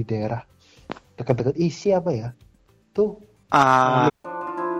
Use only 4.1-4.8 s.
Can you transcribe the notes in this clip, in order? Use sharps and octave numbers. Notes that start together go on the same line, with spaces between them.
F3 D4
F3
F4
F3 E4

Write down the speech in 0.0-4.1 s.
daerah dekat-dekat isi apa ya? Tuh mie